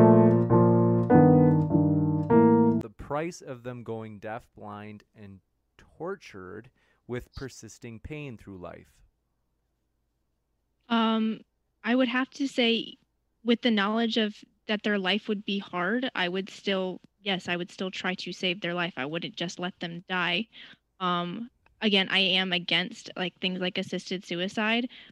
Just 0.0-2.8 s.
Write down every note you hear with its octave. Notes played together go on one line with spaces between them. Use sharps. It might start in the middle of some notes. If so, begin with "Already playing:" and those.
Already playing: A#2 F3 A3
A#2 F3
G2 D#3 B3
G2 D#3
A2 E3 A#3